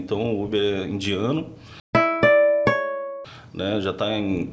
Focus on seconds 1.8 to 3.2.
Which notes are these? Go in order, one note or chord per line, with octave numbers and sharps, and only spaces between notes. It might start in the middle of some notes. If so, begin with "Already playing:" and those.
E4
D5
C#5